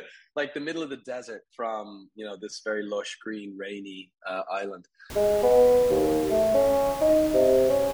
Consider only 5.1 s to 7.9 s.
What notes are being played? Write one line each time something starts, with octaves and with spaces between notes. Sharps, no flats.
G#3
B3
D#2
A3
C#4
D#4
C3
C#4